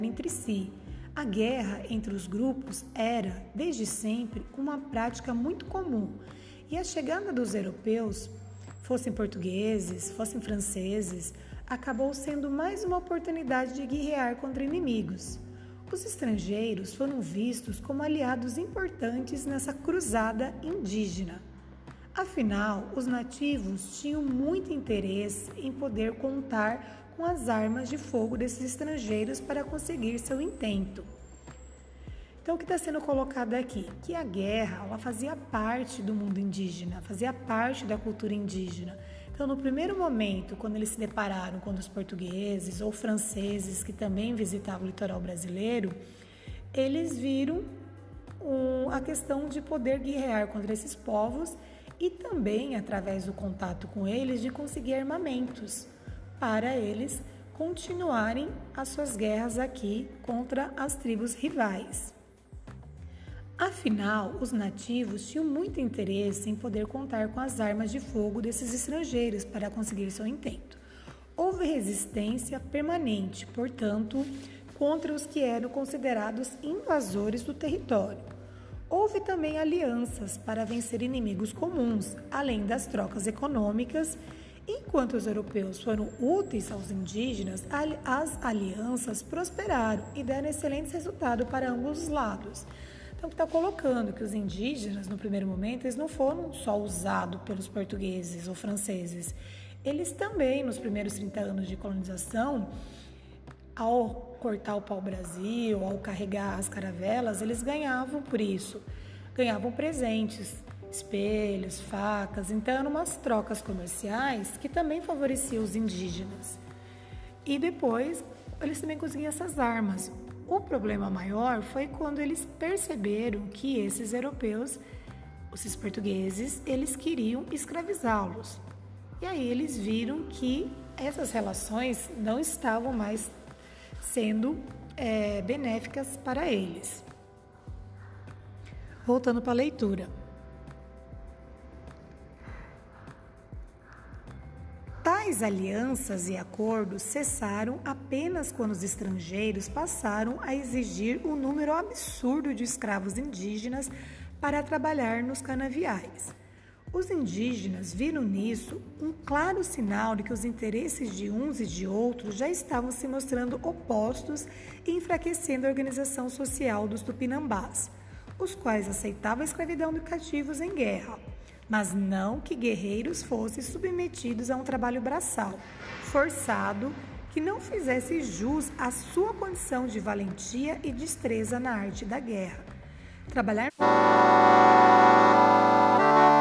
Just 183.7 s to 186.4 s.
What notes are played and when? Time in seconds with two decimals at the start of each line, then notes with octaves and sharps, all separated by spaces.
183.80 A2 G3 B3 D4 F#4
185.97 D3 A3 D4 G4
186.16 F#4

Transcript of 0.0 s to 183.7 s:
entre si. A guerra entre os grupos era, desde sempre, uma prática muito comum, e a chegada dos europeus, fossem portugueses, fossem franceses, acabou sendo mais uma oportunidade de guerrear contra inimigos. Os estrangeiros foram vistos como aliados importantes nessa cruzada indígena. Afinal, os nativos tinham muito interesse em poder contar com as armas de fogo desses estrangeiros para conseguir seu intento. Então, o que está sendo colocado aqui? Que a guerra ela fazia parte do mundo indígena, fazia parte da cultura indígena. Então, no primeiro momento, quando eles se depararam com os portugueses ou franceses que também visitavam o litoral brasileiro, eles viram um, a questão de poder guerrear contra esses povos e também, através do contato com eles, de conseguir armamentos para eles continuarem as suas guerras aqui contra as tribos rivais. Afinal, os nativos tinham muito interesse em poder contar com as armas de fogo desses estrangeiros para conseguir seu intento. Houve resistência permanente, portanto, contra os que eram considerados invasores do território. Houve também alianças para vencer inimigos comuns, além das trocas econômicas. Enquanto os europeus foram úteis aos indígenas, as alianças prosperaram e deram excelentes resultados para ambos os lados. Então, está colocando que os indígenas, no primeiro momento, eles não foram só usados pelos portugueses ou franceses. Eles também, nos primeiros 30 anos de colonização, ao cortar o pau-brasil, ao carregar as caravelas, eles ganhavam por isso. Ganhavam presentes, espelhos, facas. Então, eram umas trocas comerciais que também favoreciam os indígenas. E depois, eles também conseguiam essas armas. O problema maior foi quando eles perceberam que esses europeus, esses portugueses, eles queriam escravizá-los. E aí eles viram que essas relações não estavam mais sendo é, benéficas para eles. Voltando para a leitura. Tais alianças e acordos cessaram apenas quando os estrangeiros passaram a exigir um número absurdo de escravos indígenas para trabalhar nos canaviais. Os indígenas viram nisso um claro sinal de que os interesses de uns e de outros já estavam se mostrando opostos e enfraquecendo a organização social dos tupinambás, os quais aceitavam a escravidão de cativos em guerra mas não que guerreiros fossem submetidos a um trabalho braçal, forçado, que não fizesse jus à sua condição de valentia e destreza na arte da guerra. Trabalhar